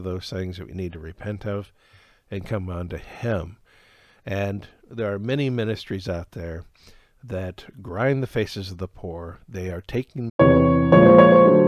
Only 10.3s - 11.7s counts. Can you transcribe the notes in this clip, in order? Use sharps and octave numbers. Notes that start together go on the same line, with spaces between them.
E2 C3 E3 C#5
A#1 A#2 F3 G#3 C#5
C5
C#5
C5
D3 F#3 A3